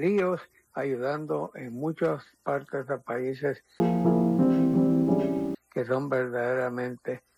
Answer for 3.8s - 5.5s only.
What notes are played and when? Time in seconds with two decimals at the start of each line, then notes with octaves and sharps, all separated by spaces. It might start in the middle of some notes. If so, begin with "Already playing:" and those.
Already playing: F3 A#3 E4 G#4
4.04 F3 A#3 E4 G#4
4.38 E3 G3 C4
4.73 E3 G3 C4
5.07 G3 C#4 E4 G#4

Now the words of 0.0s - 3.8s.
líos, ayudando en muchas partes de países